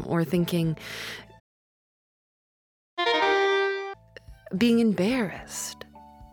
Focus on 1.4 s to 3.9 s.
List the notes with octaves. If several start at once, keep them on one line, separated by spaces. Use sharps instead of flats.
F4
A#4
D#4
G4